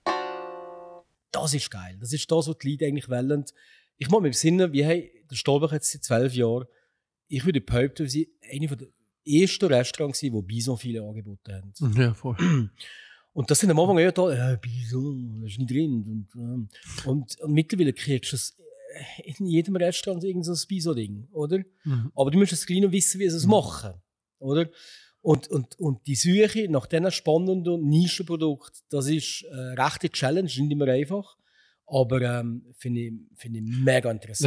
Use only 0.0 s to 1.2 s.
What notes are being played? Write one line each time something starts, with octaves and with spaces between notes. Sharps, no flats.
F3 D4 F#4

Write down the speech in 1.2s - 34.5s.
das ist geil. Das ist das, was die Leute eigentlich wollen. Ich muss mir besinnen, wir haben der Stahlbach jetzt seit zwölf Jahren, ich würde behaupten, sind eine von der ersten Restaurants, gewesen, die Bison viele angeboten haben. Ja, voll. Und das sind am Anfang eher da, äh, Bison, das ist nicht drin. Und, ähm, und, und mittlerweile kriegst du es äh, in jedem Restaurant irgend so ein Bison-Ding, oder? Mhm. Aber du musst es gleich noch wissen, wie sie es machen, oder? Und, und, und die Suche nach diesen spannenden Nischenprodukten, das ist eine rechte Challenge, nicht immer einfach. Aber ähm, finde ich, finde ich mega interessant.